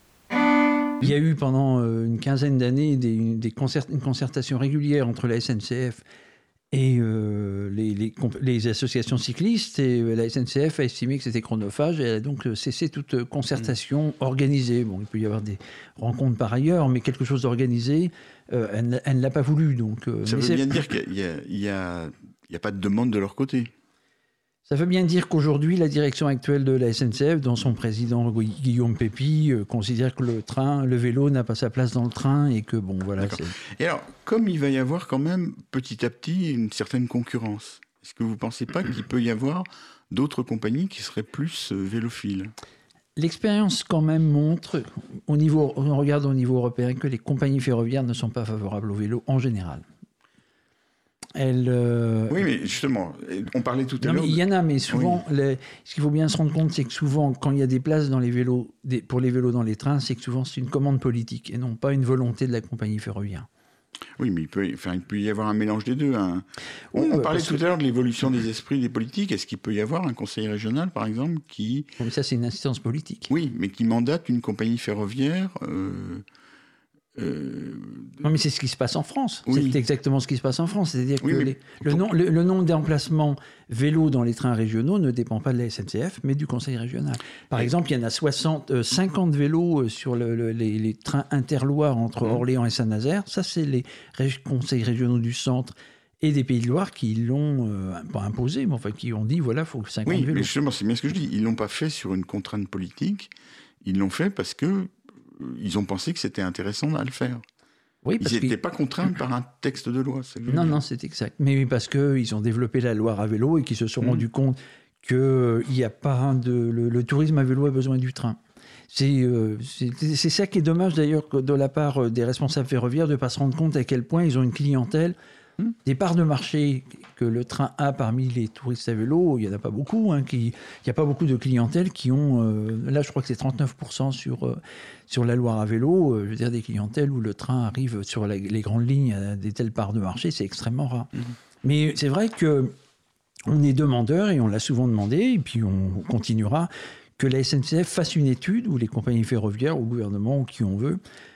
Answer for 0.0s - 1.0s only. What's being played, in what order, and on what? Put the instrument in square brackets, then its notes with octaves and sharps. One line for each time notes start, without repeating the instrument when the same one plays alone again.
[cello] B3 D4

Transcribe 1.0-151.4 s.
il y a eu pendant euh, une quinzaine d'années des, des concert- une concertation régulière entre la SNCF et euh, les, les comp- les associations cyclistes. Et euh, la SNCF a estimé que c'était chronophage et elle a donc cessé toute concertation organisée. Bon, il peut y avoir des rencontres par ailleurs, mais quelque chose d'organisé, euh, elle, ne l'a pas voulu. Donc, euh, Ça veut bien dire qu'il y a, il y a- il y a pas de demande de leur côté. Ça veut bien dire qu'aujourd'hui, la direction actuelle de la SNCF, dont son président Guillaume Pépi, euh, considère que le train, le vélo n'a pas sa place dans le train et que bon, voilà. Et alors, comme il va y avoir quand même petit à petit une certaine concurrence, est-ce que vous ne pensez pas qu'il peut y avoir d'autres compagnies qui seraient plus euh, vélophiles? L'expérience quand même montre, au niveau, on regarde au niveau européen, que les compagnies ferroviaires ne sont pas favorables au vélo en général. Euh, Oui, mais justement, on parlait tout à l'heure. il y en a, mais souvent, les- ce qu'il faut bien se rendre compte, c'est que souvent, quand il y a des places dans les vélos, des- pour les vélos dans les trains, c'est que souvent c'est une commande politique et non pas une volonté de la compagnie ferroviaire. Oui, mais il peut, enfin, il peut y avoir un mélange des deux. hein. On, Oui, on bah, parlait tout à l'heure de l'évolution des esprits des politiques. Est-ce qu'il peut y avoir un conseil régional, par exemple, qui, Mais ça, c'est une instance politique. oui, mais qui mandate une compagnie ferroviaire euh, euh, Non, mais c'est ce qui se passe en France. Oui. C'est exactement ce qui se passe en France. C'est-à-dire Oui, que les- le, nom- le- le nombre d'emplacements vélos dans les trains régionaux ne dépend pas de la SNCF, mais du conseil régional. Par exemple, il y en a 60, euh, 50 vélos euh, sur le- le- les, les trains interloire entre Mhm. Orléans et Saint-Nazaire. Ça, c'est les rég- conseils régionaux du centre et des Pays de Loire qui l'ont, euh, pas imposé, mais enfin qui ont dit, voilà, il faut que 50 Oui, mais vélos. justement, c'est bien ce que je dis. Ils l'ont pas fait sur une contrainte politique. Ils l'ont fait parce que euh, ils ont pensé que c'était intéressant à le faire. Oui, Ils parce que- n'étaient pas contraints par un texte de loi. que Non, non, c'est exact. Mais oui, parce qu'ils ont développé la Loire à vélo et qu'ils se sont Mhm. rendus compte qu'il n'y a pas de. Le, le tourisme à vélo a besoin du train. C'est euh, ça qui est dommage d'ailleurs que de la part euh, des responsables ferroviaires de ne pas se rendre compte à quel point ils ont une clientèle, Mhm. des parts de marché que le train a parmi les touristes à vélo. Il n'y en a pas beaucoup. hein, qui, il n'y a pas beaucoup de clientèle qui ont. euh, là, je crois que c'est 39% sur, euh, sur la Loire à vélo. euh, je veux dire, des clientèles où le train arrive sur la- les grandes lignes à des telles parts de marché, c'est extrêmement rare. Mais c'est vrai que on est demandeur et on l'a souvent demandé, et puis on continuera, que la SNCF fasse une étude, ou les compagnies ferroviaires, ou le gouvernement, ou qui on veut,